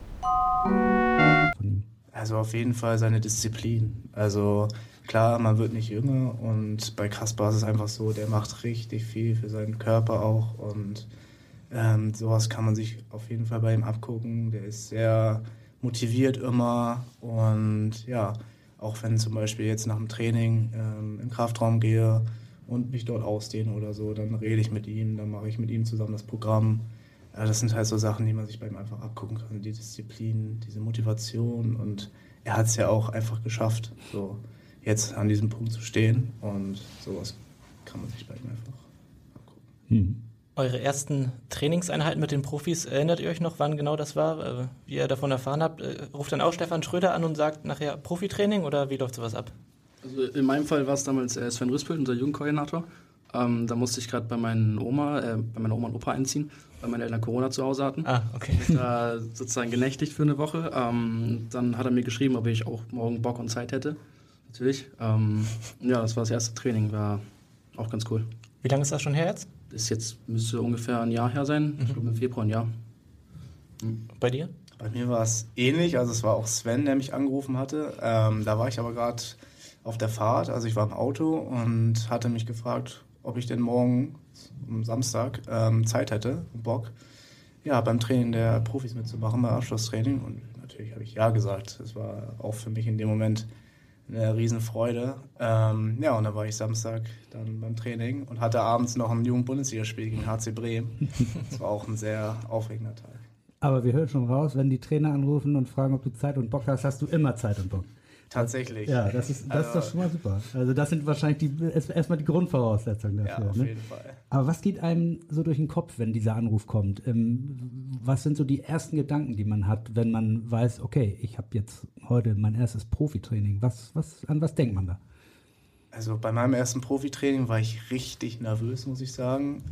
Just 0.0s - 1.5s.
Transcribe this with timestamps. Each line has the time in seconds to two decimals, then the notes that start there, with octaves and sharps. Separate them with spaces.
0.23 F#5 C6 D#6
0.65 G3 A#3 F#4 B4
1.18 D#3 D4 F5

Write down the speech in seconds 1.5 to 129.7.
von ihm? Also auf jeden Fall seine Disziplin. Also klar, man wird nicht jünger und bei Kaspar ist es einfach so, der macht richtig viel für seinen Körper auch und ähm, sowas kann man sich auf jeden Fall bei ihm abgucken. Der ist sehr motiviert immer und ja, auch wenn zum Beispiel jetzt nach dem Training ähm, im Kraftraum gehe und mich dort ausdehne oder so, dann rede ich mit ihm, dann mache ich mit ihm zusammen das Programm. Ja, das sind halt so Sachen, die man sich bei ihm einfach abgucken kann. Die Disziplin, diese Motivation und er hat es ja auch einfach geschafft, so jetzt an diesem Punkt zu stehen und sowas kann man sich bei ihm einfach abgucken. Hm. Eure ersten Trainingseinheiten mit den Profis, erinnert ihr euch noch, wann genau das war? Äh, wie ihr davon erfahren habt, äh, ruft dann auch Stefan Schröder an und sagt nachher Profitraining oder wie läuft sowas ab? Also in meinem Fall war es damals äh, Sven Rüspel, unser Jugendkoordinator. Ähm, da musste ich gerade bei meinen Oma, äh, bei meiner Oma und Opa einziehen, weil meine Eltern Corona zu Hause hatten. Ah, okay. Ich da sozusagen genächtigt für eine Woche. Ähm, dann hat er mir geschrieben, ob ich auch morgen Bock und Zeit hätte. Natürlich. Ähm, ja, das war das erste Training, war auch ganz cool. Wie lange ist das schon her jetzt? Das ist jetzt müsste ungefähr ein Jahr her sein. Mhm. Ich glaube im Februar ein Jahr. Mhm. Bei dir? Bei mir war es ähnlich. Also es war auch Sven, der mich angerufen hatte. Ähm, da war ich aber gerade auf der Fahrt. Also ich war im Auto und hatte mich gefragt, ob ich denn morgen am Samstag ähm, Zeit hätte Bock, ja, beim Training der Profis mitzumachen, beim Abschlusstraining. Und natürlich habe ich ja gesagt. Das war auch für mich in dem Moment eine Riesenfreude. Ähm, ja, und dann war ich Samstag dann beim Training und hatte abends noch ein Jugend-Bundesligaspiel gegen HC Bremen. Das war auch ein sehr aufregender Tag. Aber wir hören schon raus, wenn die Trainer anrufen und fragen, ob du Zeit und Bock hast, hast du immer Zeit und Bock. Tatsächlich. Ja, das ist, das also, ist doch schon mal super. Also das sind wahrscheinlich die, erstmal die Grundvoraussetzungen dafür. Ja, auf ne? jeden Fall. Aber was geht einem so durch den Kopf, wenn dieser Anruf kommt? Ähm, was sind so die ersten Gedanken, die man hat, wenn man weiß, okay, ich habe jetzt heute mein erstes Profitraining. Was, was, an was denkt man da? Also bei meinem ersten Profitraining war ich richtig nervös, muss ich sagen.